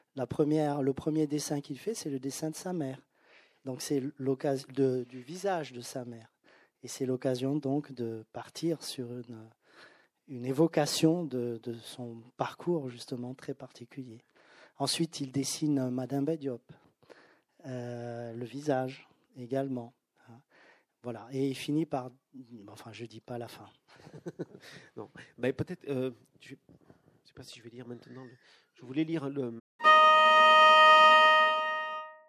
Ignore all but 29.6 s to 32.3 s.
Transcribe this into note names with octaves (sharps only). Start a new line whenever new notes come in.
D#5 A#5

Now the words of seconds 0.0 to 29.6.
La première, le premier dessin qu'il fait, c'est le dessin de sa mère. Donc c'est l'occasion du visage de sa mère. Et c'est l'occasion donc de partir sur une, évocation de, son parcours justement très particulier. Ensuite, il dessine Madame Badiop, euh, le visage également. Hein. Voilà. Et il finit par. Enfin, je dis pas la fin. non. Ben, peut-être. Euh, je ne sais pas si je vais lire maintenant. Je voulais lire